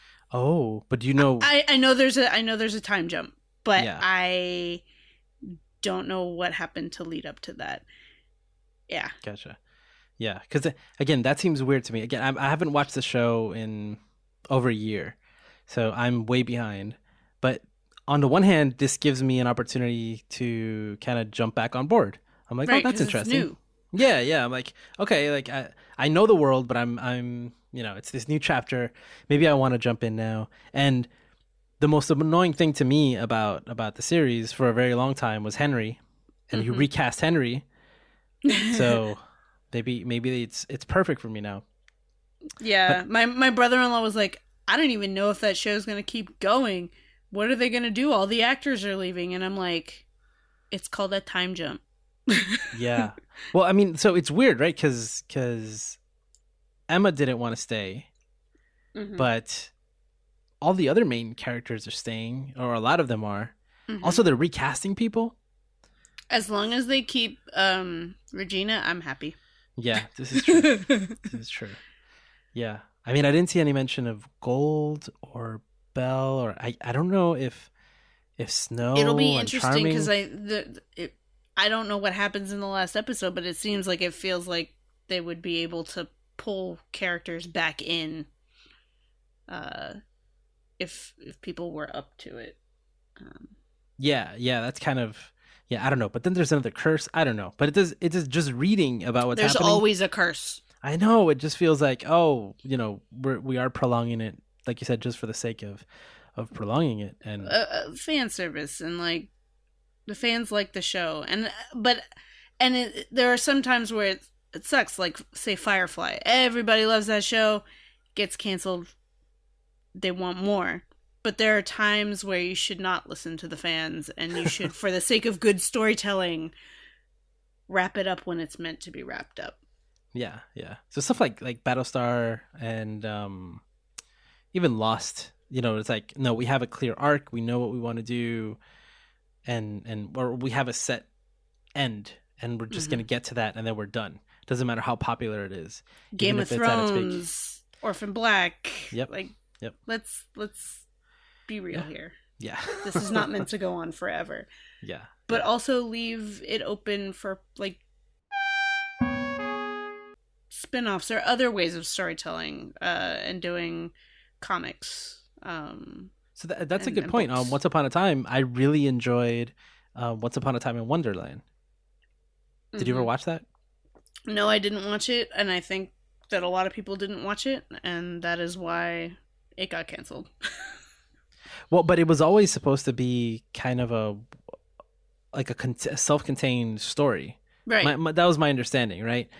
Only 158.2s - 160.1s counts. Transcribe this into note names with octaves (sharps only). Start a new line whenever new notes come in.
G5
B3 C#5
G#4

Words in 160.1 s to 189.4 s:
spin-offs or other ways of storytelling uh and doing comics um So that, that's a good point. Um, Once Upon a Time, I really enjoyed uh, Once Upon a Time in Wonderland. Did you ever mhm. watch that? no i didn't watch it and i think that a lot of people didn't watch it and that is why it got canceled Well, but it was always supposed to be kind of a like a, con- self-contained story. right My, my, that was my understanding, right?